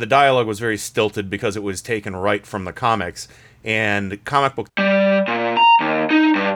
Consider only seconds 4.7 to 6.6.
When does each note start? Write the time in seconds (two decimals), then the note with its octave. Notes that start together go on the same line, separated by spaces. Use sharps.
4.78 G3
5.28 A#2
5.57 A#5
5.80 D#2
6.11 D#4
6.36 G2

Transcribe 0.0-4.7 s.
the dialogue was very stilted because it was taken right from the comics, and comic book